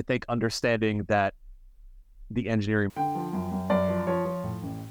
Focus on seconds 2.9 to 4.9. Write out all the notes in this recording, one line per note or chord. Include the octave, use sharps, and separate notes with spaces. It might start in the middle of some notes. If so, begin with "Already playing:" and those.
D3 G5
F3
F#2
F#2
F#2 D5
F3
F3 C#5
F3
A2
A1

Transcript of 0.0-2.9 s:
think understanding that the engineering